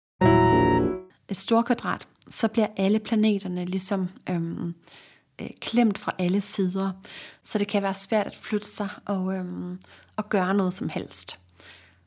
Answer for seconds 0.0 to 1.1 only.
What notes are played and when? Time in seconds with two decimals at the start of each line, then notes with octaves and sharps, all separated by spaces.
0.21 E1 A#2 F#3 G3 E4 A#5
0.51 A#1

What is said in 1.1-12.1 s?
et stort kvadrat, så bliver alle planeterne ligesom øhm, øh, klemt fra alle sider, så det kan være svært at flytte sig og, øhm, og gøre noget som helst.